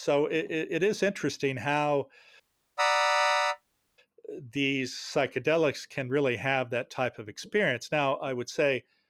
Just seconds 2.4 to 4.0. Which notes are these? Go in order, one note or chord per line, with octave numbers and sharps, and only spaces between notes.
D5 F#5 A#5 B5 D#6 E6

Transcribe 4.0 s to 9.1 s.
these psychedelics can really have that type of experience. Now, I would say